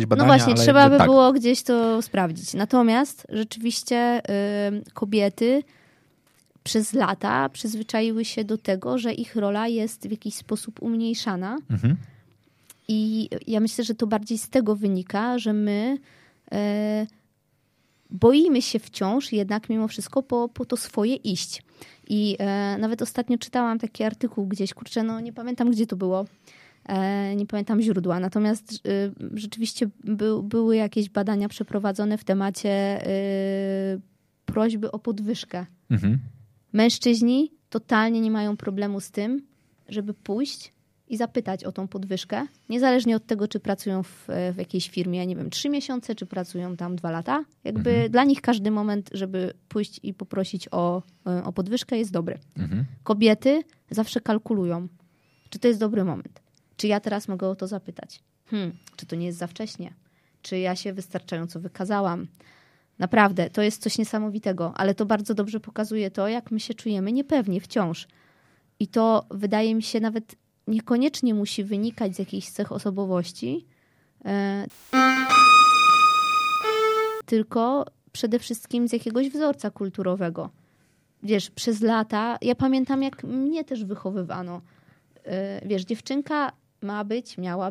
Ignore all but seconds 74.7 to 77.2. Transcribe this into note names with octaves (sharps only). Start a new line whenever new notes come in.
C4
D#6
D#6
A4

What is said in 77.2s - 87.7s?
tylko przede wszystkim z jakiegoś wzorca kulturowego. Wiesz, przez lata, ja pamiętam, jak mnie też wychowywano. E, wiesz, dziewczynka ma być, miała